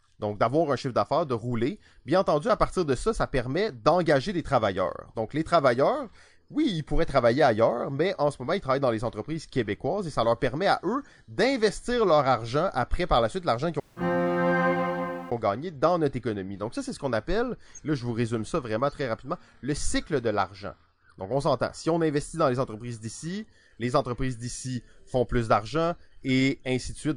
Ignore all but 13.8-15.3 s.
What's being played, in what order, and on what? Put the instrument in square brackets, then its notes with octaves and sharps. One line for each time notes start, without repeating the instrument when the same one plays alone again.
[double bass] F3 C4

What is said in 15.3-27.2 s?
ont gagné dans notre économie. Donc ça, c'est ce qu'on appelle, là, je vous résume ça vraiment très rapidement, le cycle de l'argent. Donc on s'entend. Si on investit dans les entreprises d'ici, les entreprises d'ici font plus d'argent et ainsi de suite.